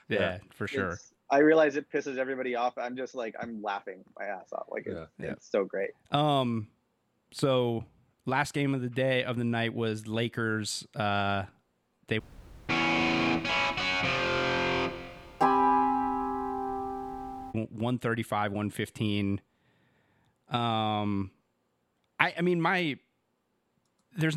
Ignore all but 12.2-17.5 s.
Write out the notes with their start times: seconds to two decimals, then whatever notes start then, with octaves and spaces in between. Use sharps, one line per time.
12.70 E2 C#4
13.45 C#4 E4
13.78 C#4 F#4
14.04 C3 F3
15.41 C4 G4 G#5 B5